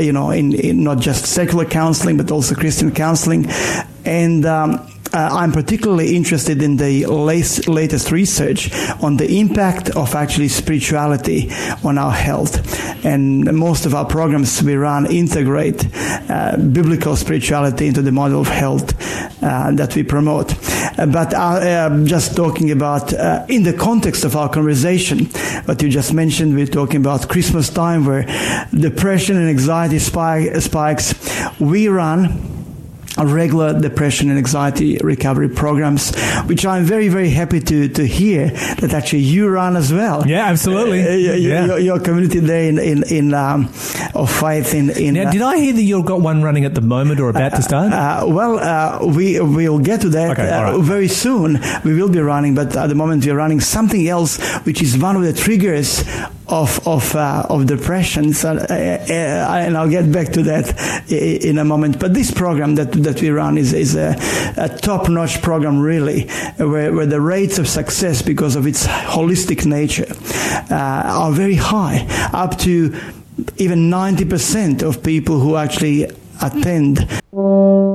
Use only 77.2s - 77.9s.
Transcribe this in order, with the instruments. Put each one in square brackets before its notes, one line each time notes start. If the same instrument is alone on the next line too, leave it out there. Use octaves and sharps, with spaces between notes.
[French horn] G3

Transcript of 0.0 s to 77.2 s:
you know in, in not just secular counseling but also Christian counseling, and. Um, uh, I'm particularly interested in the latest, research on the impact of actually spirituality on our health. And most of our programs we run integrate uh, biblical spirituality into the model of health uh, that we promote. Uh, but uh, uh, just talking about in the context of our conversation, what you just mentioned, we're talking about Christmas time where depression and anxiety spike, spikes. We run regular depression and anxiety recovery programs, which I'm very, very happy to, to hear that actually you run as well. Yeah, absolutely. Uh, your, Yeah. your, your community there in, in, in um, of faith in, in Now, did I hear that you've got one running at the moment or about to start? uh, well, uh, we will get to that Okay, uh, right. very soon. We will be running, but at the moment we are running something else, which is one of the triggers of of uh, of depression. So, uh, uh, and I'll get back to that in a moment. But this program that that we run is is a, a top notch program, really, where where the rates of success because of its holistic nature uh, are very high, up to even 90% of people who actually attend